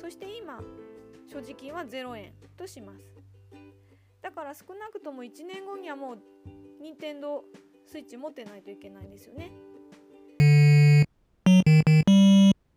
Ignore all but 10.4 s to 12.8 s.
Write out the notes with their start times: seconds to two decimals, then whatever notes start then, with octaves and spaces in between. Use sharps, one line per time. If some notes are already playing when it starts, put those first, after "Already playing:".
Already playing: D3
11.46 F#3
11.67 D#3
11.87 D#3
12.08 G3